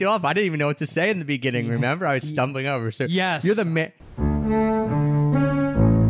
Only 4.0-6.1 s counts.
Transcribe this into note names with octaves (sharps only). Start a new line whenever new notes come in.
D2
A3
D3
C#4
A1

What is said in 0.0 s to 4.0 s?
it off. I didn't even know what to say in the beginning. Remember, I was stumbling over. So yes, you're the man.